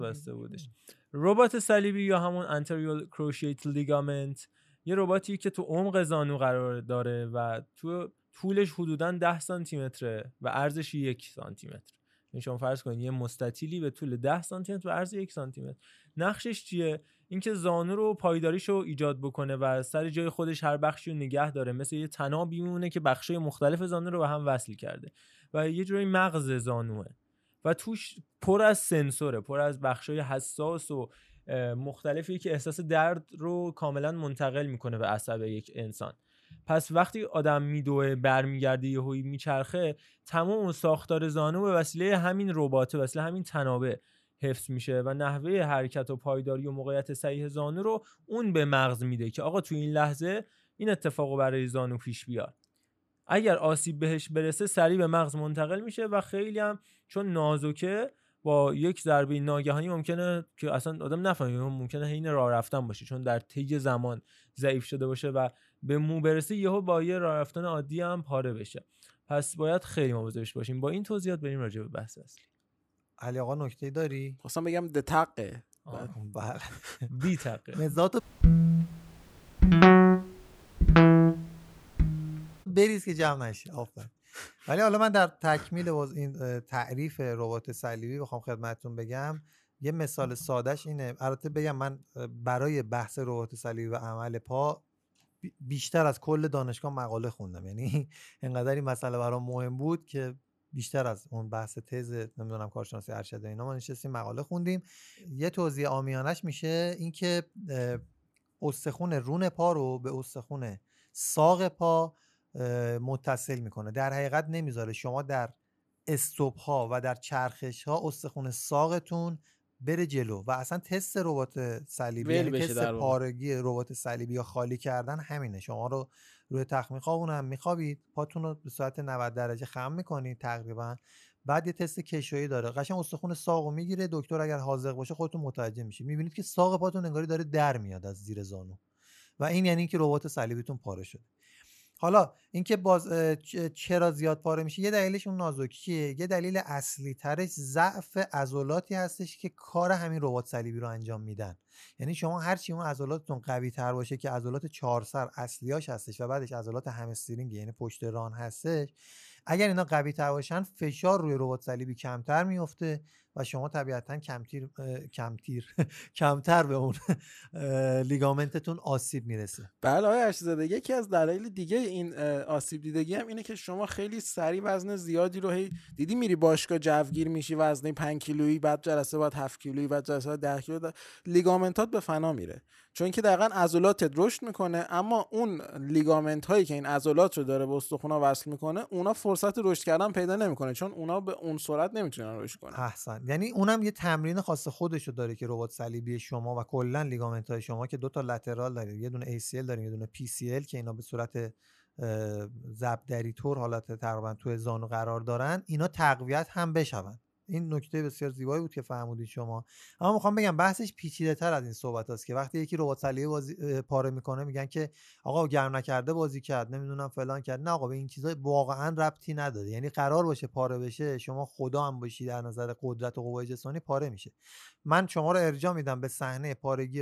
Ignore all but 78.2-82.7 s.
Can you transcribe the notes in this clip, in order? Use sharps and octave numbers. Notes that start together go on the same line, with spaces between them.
E3
F#3
E3
F#3
E3
D#3
E3
D#3